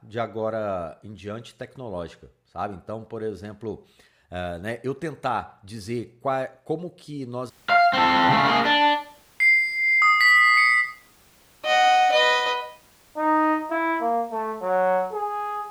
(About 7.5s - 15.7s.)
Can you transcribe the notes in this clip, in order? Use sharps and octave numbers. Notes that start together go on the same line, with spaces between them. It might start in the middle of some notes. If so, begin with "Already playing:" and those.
F5
C4 A4
C#3 A3
A#3 G#4
D4
C7
D#6
B6
C#7
D#5 F#5
B4 D#5
D#4
E4
A#3
A3
F#3
G#4